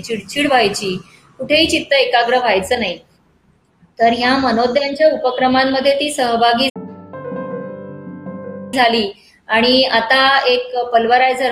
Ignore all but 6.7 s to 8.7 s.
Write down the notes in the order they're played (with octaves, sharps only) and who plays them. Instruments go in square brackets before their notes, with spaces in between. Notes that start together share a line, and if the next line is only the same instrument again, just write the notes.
[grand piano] G2 A4
G3
D3 C5
B4
G2 C5
G2 B4
G3
D3
G2
G2 C5
G3 B4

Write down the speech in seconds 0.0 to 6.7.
चिडचिड व्हायची कुठेही चित्त एकाग्र व्हायचं नाही. तर ह्या मनोद्यांच्या उपक्रमांमध्ये ती सहभागी